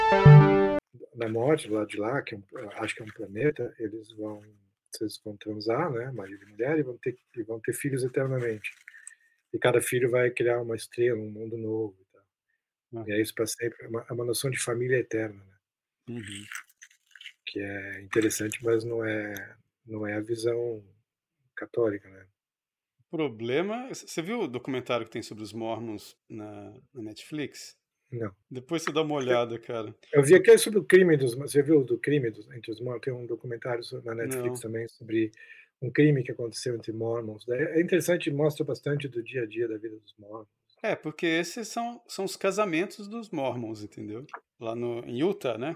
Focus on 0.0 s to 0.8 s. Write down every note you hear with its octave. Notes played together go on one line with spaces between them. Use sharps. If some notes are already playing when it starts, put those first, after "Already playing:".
Already playing: A4
G3
D3
D4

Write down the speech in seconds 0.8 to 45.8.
na morte, lá de lá, que é um, acho que é um planeta, eles vão. Vocês vão transar, né? Marido e mulher, e vão ter, e vão ter filhos eternamente. E cada filho vai criar uma estrela, um mundo novo. E, tal. Uhum. e é isso para sempre. É uma, é uma noção de família eterna, né? Uhum. Que é interessante, mas não é, não é a visão católica, né? Problema. Você viu o documentário que tem sobre os Mormons na, na Netflix? Não. Depois você dá uma olhada, cara. Eu vi aquele sobre o crime dos. Você viu do crime dos, entre os Mormons? Tem um documentário na Netflix não. também sobre um crime que aconteceu entre Mormons. É interessante, mostra bastante do dia a dia da vida dos Mormons. É, porque esses são, são os casamentos dos Mormons, entendeu? Lá no, em Utah, né?